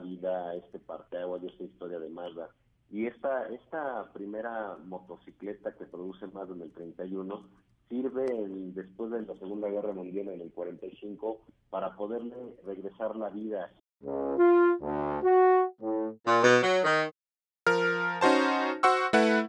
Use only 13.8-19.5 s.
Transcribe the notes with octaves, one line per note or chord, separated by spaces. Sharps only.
C#2
F4
D2
F#4
A2
A#2
B2
F#3
D#3
F3 A#4 F6
C#4 D#4 F#4 C5 A5
F#4 C5 F#5 C#6 E6
A3 E4 B4 F#5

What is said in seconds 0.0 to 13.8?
vida a este parteagua de esta historia de Mazda. Y esta, esta primera motocicleta que produce Mazda en el 31 sirve después de la Segunda Guerra Mundial en el 45 para poderle regresar la vida a